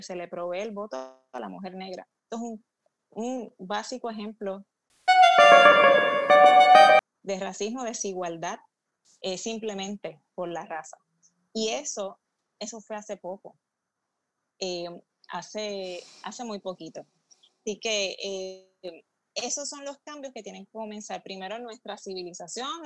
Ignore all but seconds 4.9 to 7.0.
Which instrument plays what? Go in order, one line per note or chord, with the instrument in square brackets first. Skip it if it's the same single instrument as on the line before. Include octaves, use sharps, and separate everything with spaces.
[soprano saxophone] F#5
F5
[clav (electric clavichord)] D5 [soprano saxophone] F5
[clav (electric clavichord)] C#5
D5
C#5
[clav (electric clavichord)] D5 [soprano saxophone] F#5
[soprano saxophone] F#5
F#5
[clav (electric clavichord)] D#5 [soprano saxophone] G5